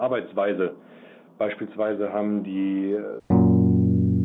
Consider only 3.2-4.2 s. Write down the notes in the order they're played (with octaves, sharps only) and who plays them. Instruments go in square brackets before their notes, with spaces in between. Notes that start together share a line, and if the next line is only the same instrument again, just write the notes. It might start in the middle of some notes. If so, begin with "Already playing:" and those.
[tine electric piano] F#2 A#2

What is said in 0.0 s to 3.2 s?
Arbeitsweise. Beispielsweise haben die äh,